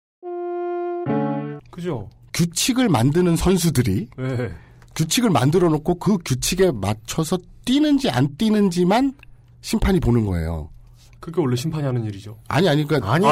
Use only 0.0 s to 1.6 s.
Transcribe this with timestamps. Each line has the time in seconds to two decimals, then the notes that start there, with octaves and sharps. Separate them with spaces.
0.24 F4
1.06 D3 A3 C#4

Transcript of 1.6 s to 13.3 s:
그죠? 규칙을 만드는 선수들이 네. 규칙을 만들어 놓고 그 규칙에 맞춰서 뛰는지 안 뛰는지만 심판이 보는 거예요. 그게 원래 심판이 하는 일이죠. 아니 아니 그러니까 아니에요.